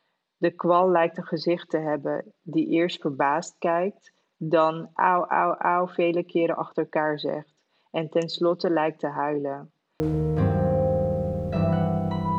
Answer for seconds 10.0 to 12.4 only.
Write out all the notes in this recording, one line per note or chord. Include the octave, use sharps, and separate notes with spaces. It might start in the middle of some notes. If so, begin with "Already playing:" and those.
Already playing: D#2 D#3 A3
G2 F#3 C4
G2 E3 G3 E5
F#5
B5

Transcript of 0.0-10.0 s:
De kwal lijkt een gezicht te hebben, die eerst verbaasd kijkt, dan auw, auw, auw vele keren achter elkaar zegt en tenslotte lijkt te huilen.